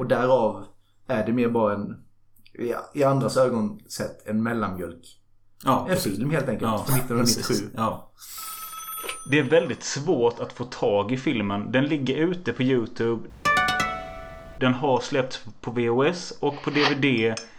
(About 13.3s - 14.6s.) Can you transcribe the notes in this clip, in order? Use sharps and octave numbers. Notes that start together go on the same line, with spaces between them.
D5
F#5
F#5
E5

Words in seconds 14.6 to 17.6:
Den har släppts på VHS och på DVD.